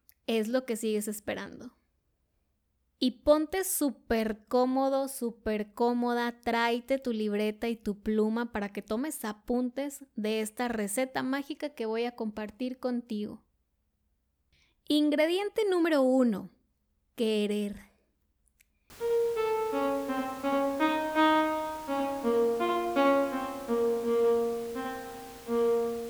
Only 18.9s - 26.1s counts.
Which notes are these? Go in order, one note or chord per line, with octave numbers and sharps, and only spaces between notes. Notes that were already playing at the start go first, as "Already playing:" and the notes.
A#4
A4
C#4
C4
C#4
D#4
D#4
C#4
A#3
F4
C#4
C4
A#3
A#3
C4
A#3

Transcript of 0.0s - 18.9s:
es lo que sigues esperando. Y ponte súper cómodo, súper cómoda, tráete tu libreta y tu pluma para que tomes apuntes de esta receta mágica que voy a compartir contigo. Ingrediente número uno, querer.